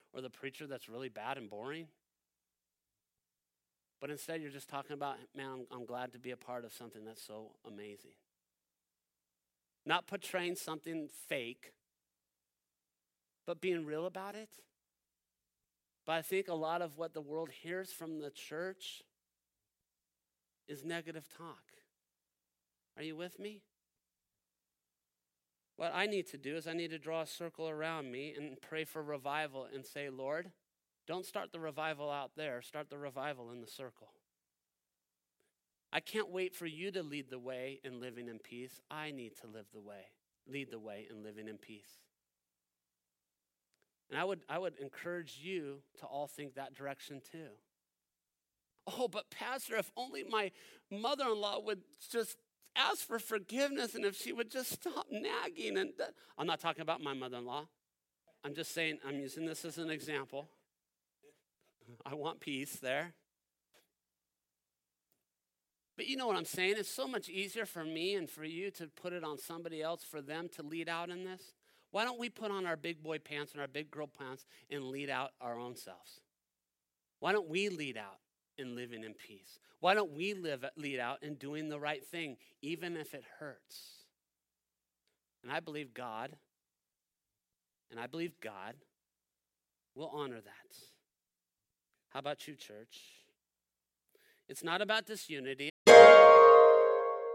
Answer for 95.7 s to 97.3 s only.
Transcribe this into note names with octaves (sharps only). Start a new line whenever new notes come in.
G#4 A#4 C5 C#5 D#5 F5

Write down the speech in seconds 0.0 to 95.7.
or the preacher that's really bad and boring. But instead, you're just talking about, man, I'm, I'm glad to be a part of something that's so amazing. Not portraying something fake, but being real about it. But I think a lot of what the world hears from the church is negative talk. Are you with me? What I need to do is I need to draw a circle around me and pray for revival and say, Lord, don't start the revival out there, start the revival in the circle. I can't wait for you to lead the way in living in peace. I need to live the way, lead the way in living in peace. And I would, I would encourage you to all think that direction too. Oh, but Pastor, if only my mother in law would just ask for forgiveness and if she would just stop nagging. And I'm not talking about my mother in law. I'm just saying, I'm using this as an example. I want peace there. But you know what I'm saying? It's so much easier for me and for you to put it on somebody else for them to lead out in this. Why don't we put on our big boy pants and our big girl pants and lead out our own selves? Why don't we lead out? in living in peace? Why don't we live, lead out in doing the right thing, even if it hurts? And I believe God, and I believe God will honor that. How about you, church? It's not about disunity.